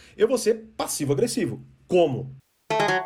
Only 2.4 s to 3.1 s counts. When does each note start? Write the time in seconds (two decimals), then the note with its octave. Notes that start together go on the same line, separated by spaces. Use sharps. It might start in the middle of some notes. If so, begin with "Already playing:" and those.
2.70 A3
2.80 G#3
2.88 F#3